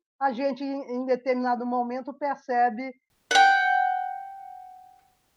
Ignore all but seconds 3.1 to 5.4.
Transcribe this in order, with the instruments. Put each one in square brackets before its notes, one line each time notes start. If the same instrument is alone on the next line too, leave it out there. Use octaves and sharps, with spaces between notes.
[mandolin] F#5 G5